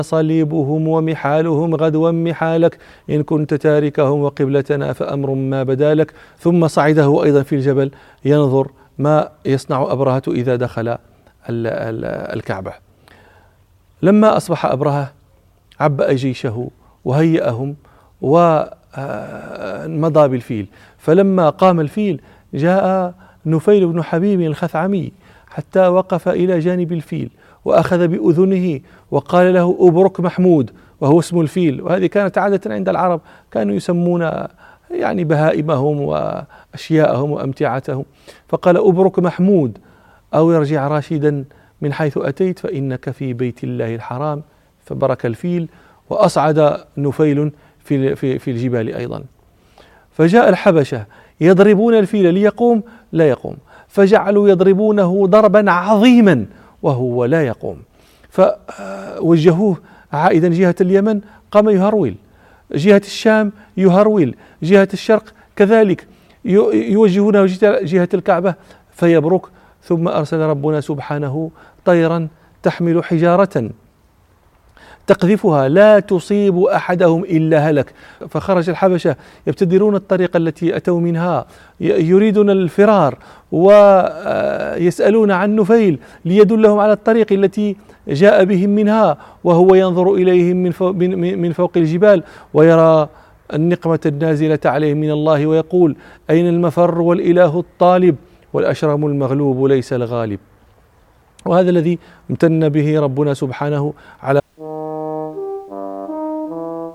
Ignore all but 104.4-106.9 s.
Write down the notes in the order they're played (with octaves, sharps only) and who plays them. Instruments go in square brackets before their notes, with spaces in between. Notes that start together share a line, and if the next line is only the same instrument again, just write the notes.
[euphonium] D#3
G4
G2
D#4
E3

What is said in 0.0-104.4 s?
صليبهم ومحالهم غدوا محالك. إن كنت تاركهم وقبلتنا فأمر ما بدالك ثم صعده أيضا في الجبل ينظر ما يصنع أبرهة إذا دخل الكعبة. لما أصبح أبرهة عبأ جيشه وهيأهم ومضى بالفيل. فلما قام الفيل جاء نفيل بن حبيب الخثعمي حتى وقف إلى جانب الفيل وأخذ بأذنه وقال له أبرك محمود وهو اسم الفيل. وهذه كانت عادة عند العرب كانوا يسمون يعني بهائمهم وأشياءهم وأمتعتهم. فقال أبرك محمود أو ارجع راشدا من حيث أتيت فإنك في بيت الله الحرام. فبرك الفيل وأصعد نفيل في في في الجبال أيضا. فجاء الحبشة يضربون الفيل ليقوم لا يقوم. فجعلوا يضربونه ضربا عظيما وهو لا يقوم. فوجهوه عائدا جهة اليمن قام يهرول جهة الشام يهرول جهة الشرق كذلك يوجهونه جهة الكعبة فيبرك. ثم أرسل ربنا سبحانه طيرا تحمل حجارة. تقذفها لا تصيب أحدهم إلا هلك. فخرج الحبشة يبتدرون الطريق التي أتوا منها يريدون الفرار ويسالون عن نفيل ليدلهم على الطريق التي جاء بهم منها وهو ينظر إليهم من فوق, من فوق الجبال ويرى النقمة النازلة عليهم من الله ويقول أين المفر والإله الطالب؟ والأشرم المغلوب ليس الغالب. وهذا الذي امتن به ربنا سبحانه على